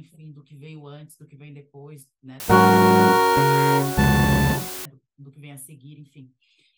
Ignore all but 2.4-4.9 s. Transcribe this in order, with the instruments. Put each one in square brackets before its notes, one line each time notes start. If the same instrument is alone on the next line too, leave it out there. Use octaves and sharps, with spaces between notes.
[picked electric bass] G#2 F#3 [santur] C#4 F#4 F#5 [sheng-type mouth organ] A#4
[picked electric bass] C#3
[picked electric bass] F1 C#2 G#3 [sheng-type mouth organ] A5